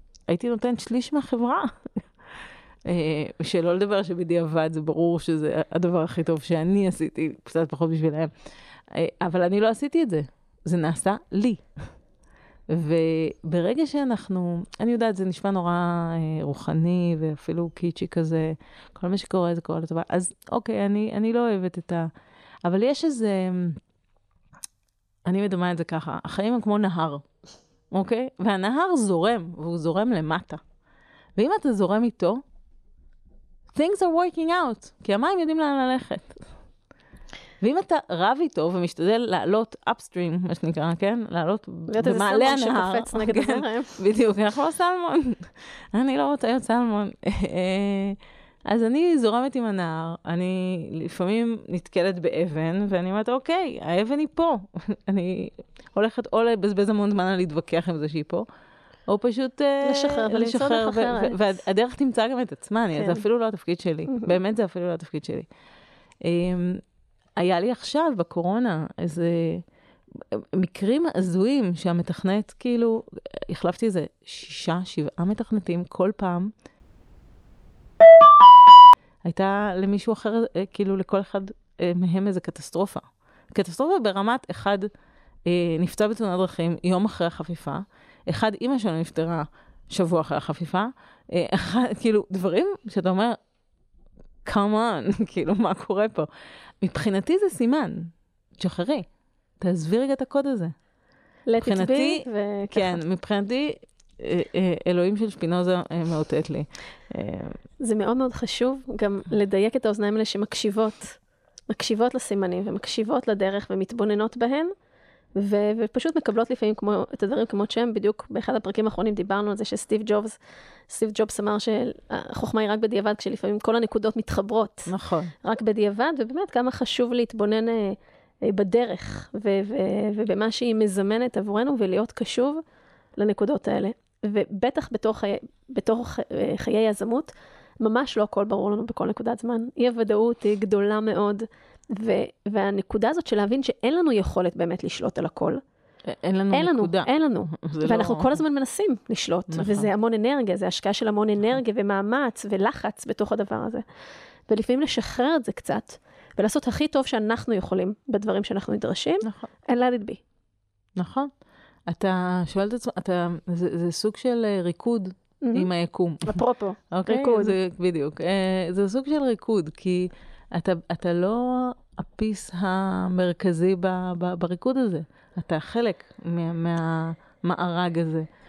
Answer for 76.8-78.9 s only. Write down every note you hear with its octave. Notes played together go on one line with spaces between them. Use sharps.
E5
D6
B5
B5